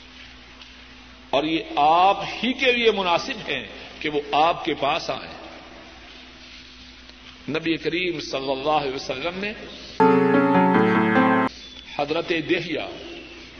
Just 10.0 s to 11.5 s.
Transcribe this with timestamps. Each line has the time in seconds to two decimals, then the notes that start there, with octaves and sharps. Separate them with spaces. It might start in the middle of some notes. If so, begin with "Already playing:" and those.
Already playing: C3 F#3 C#4 G#4 A4
10.14 C3
10.34 C#4
10.54 F#3
10.74 A2
10.95 A2
11.15 C4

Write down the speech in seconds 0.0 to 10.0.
اور یہ آپ ہی کے لیے مناسب ہیں کہ وہ آپ کے پاس آئیں۔ نبی کریم صلی اللہ علیہ وسلم نے